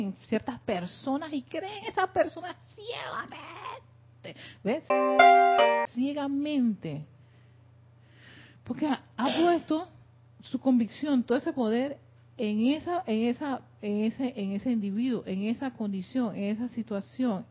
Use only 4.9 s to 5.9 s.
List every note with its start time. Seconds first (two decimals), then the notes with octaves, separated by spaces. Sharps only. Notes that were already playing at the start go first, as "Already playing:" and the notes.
Already playing: C4 G4 D5
5.19 G4 F5
5.58 A#3 D5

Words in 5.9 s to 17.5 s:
Ciegamente. Porque ha, puesto su convicción, todo ese poder en esa, en esa, en ese, en ese individuo, en esa condición, en esa situación,